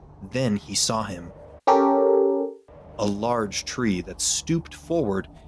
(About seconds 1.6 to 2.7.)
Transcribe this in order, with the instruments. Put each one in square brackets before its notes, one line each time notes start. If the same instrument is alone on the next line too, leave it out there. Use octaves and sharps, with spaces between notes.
[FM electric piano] C#4 G4 A4 A#4